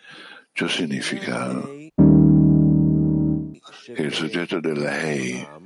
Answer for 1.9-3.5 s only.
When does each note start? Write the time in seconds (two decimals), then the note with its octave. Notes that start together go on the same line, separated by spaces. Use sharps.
1.98 D#2 D#3 G3 A3 C#4 D#4